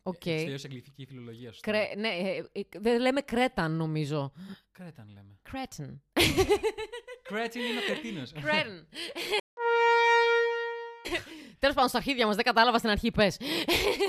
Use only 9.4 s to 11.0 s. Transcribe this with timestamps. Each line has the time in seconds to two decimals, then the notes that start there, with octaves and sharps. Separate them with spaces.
9.60 A#4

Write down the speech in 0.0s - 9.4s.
Οκ. Ε, τελείωσε αγγλική φιλολογία. σωστά. Cre, ναι, ε, ε, δεν λέμε Cretan νομίζω. Cretan λέμε. Cretan. Cretin είναι ο Κρετίνος. Cretan.